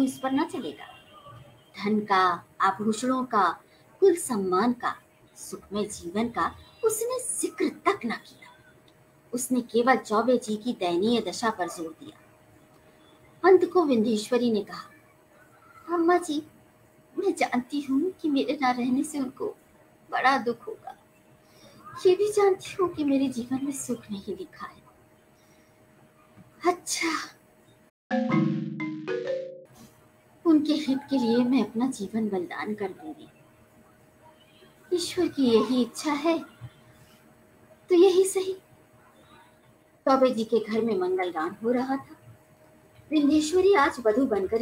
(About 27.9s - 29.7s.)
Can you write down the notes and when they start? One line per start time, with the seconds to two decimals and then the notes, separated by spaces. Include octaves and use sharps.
28.11 A3 B3 C5 F#5
28.29 D3 E3 G3 A3 D#4 E4
28.80 D#4
29.08 F#4 A#4 B4
29.25 C5 C#5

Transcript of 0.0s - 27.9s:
इस पर न चलेगा। धन का, आभूषणों का, कुल सम्मान का, सुखमय जीवन का उसने ज़िक्र तक न किया। उसने केवल चौबे जी की दयनीय दशा पर ज़ोर दिया। अंत को विंध्येश्वरी ने कहा अम्मा जी, मैं जानती हूँ कि मेरे ना रहने से उनको बड़ा दुख होगा। ये भी जानती हूँ कि मेरे जीवन में सुख नहीं दिखा है। अच्छा